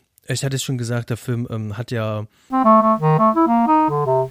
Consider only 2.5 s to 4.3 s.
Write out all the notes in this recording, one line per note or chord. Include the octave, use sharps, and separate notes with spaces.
C4
A3
A3
D#3
A3
E4
A#3
D#4
D3
C3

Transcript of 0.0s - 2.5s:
ich hatte es schon gesagt, der Film ähm, hat ja,